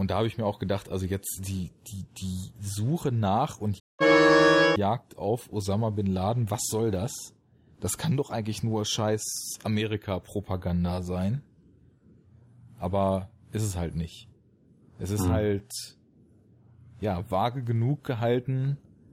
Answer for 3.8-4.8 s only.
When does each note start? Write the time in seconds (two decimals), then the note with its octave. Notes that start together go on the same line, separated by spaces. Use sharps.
4.01 D#3 E3 C#5